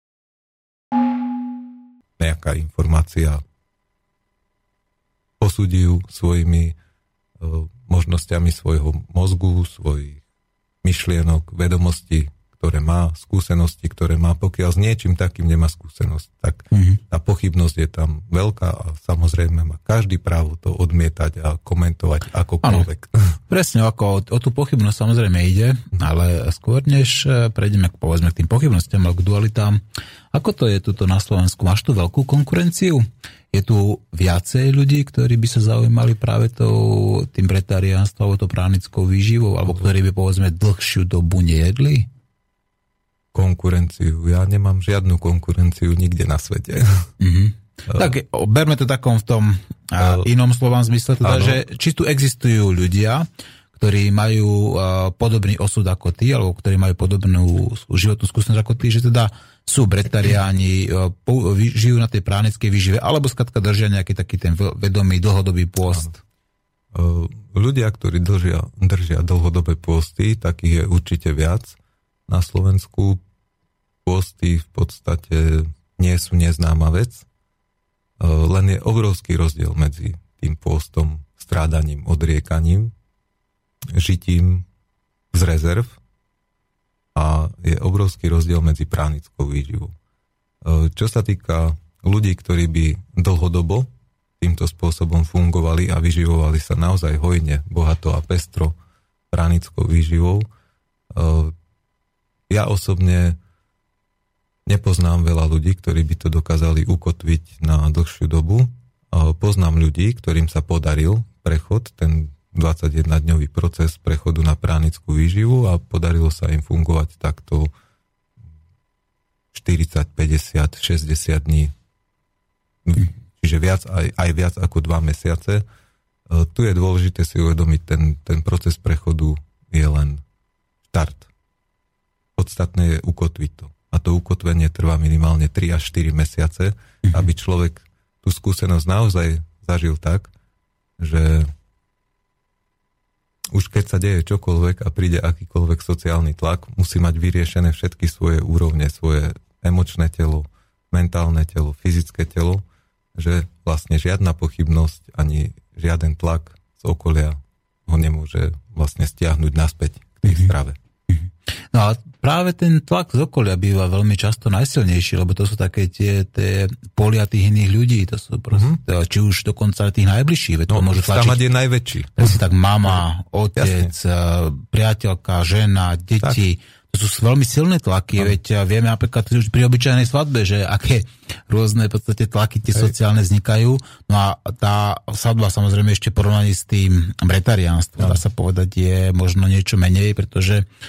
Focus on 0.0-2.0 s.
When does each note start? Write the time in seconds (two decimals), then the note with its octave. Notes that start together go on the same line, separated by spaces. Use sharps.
0.92 B3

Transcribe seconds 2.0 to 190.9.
nejaká informácia. Posúdi ju svojimi o, možnosťami svojho mozgu, svojich myšlienok, vedomostí, ktoré má, skúsenosti, ktoré má, pokiaľ s niečím takým nemá skúsenosť, tak mm-hmm. tá pochybnosť je tam veľká a samozrejme má každý právo to odmietať a komentovať akokoľvek. Ano, presne, ako o, o tú pochybnosť samozrejme ide, ale skôr než e, prejdeme k, povedzme, k tým pochybnostiam a k dualitám, ako to je tuto na Slovensku? Máš tu veľkú konkurenciu? Je tu viacej ľudí, ktorí by sa zaujímali práve tou, tým pretariánstvom alebo to pránickou výživou, alebo ktorí by povedzme dlhšiu dobu nejedli? Konkurenciu. Ja nemám žiadnu konkurenciu nikde na svete. Mm-hmm. tak berme to takom v tom uh, inom slovám zmysle, teda, že či tu existujú ľudia, ktorí majú uh, podobný osud ako ty, alebo ktorí majú podobnú životnú skúsenosť ako ty, že teda sú bretariáni, po, žijú na tej práneckej výžive, alebo skratka držia nejaký taký ten vedomý dlhodobý pôst. Uh, ľudia, ktorí držia, držia dlhodobé pôsty, takých je určite viac na Slovensku pôsty v podstate nie sú neznáma vec, e, len je obrovský rozdiel medzi tým pôstom, strádaním, odriekaním, žitím z rezerv a je obrovský rozdiel medzi pránickou výživou. E, čo sa týka ľudí, ktorí by dlhodobo týmto spôsobom fungovali a vyživovali sa naozaj hojne, bohato a pestro pránickou výživou, e, ja osobne nepoznám veľa ľudí, ktorí by to dokázali ukotviť na dlhšiu dobu. Poznám ľudí, ktorým sa podaril prechod, ten 21-dňový proces prechodu na pránickú výživu a podarilo sa im fungovať takto 40, 50, 60 dní. Čiže viac, aj, aj viac ako dva mesiace. E, tu je dôležité si uvedomiť, ten, ten proces prechodu je len štart. Podstatné je ukotviť to. A to ukotvenie trvá minimálne 3 až 4 mesiace, mm-hmm. aby človek tú skúsenosť naozaj zažil tak, že už keď sa deje čokoľvek a príde akýkoľvek sociálny tlak, musí mať vyriešené všetky svoje úrovne, svoje emočné telo, mentálne telo, fyzické telo, že vlastne žiadna pochybnosť ani žiaden tlak z okolia ho nemôže vlastne stiahnuť naspäť k tej mm-hmm. strave. No a práve ten tlak z okolia býva veľmi často najsilnejší, lebo to sú také tie, tie polia tých iných ľudí, to sú proste, mm-hmm. či už dokonca tých najbližších, veď no, to môže tlačiť. je najväčší. si tak mama, otec, Jasne. priateľka, žena, deti, tak. To sú veľmi silné tlaky, no. veď vieme napríklad už pri obyčajnej svadbe, že aké rôzne v podstate tlaky tie Hej. sociálne vznikajú. No a tá svadba samozrejme ešte porovnaní s tým bretariánstvom, no. dá sa povedať, je možno niečo menej, pretože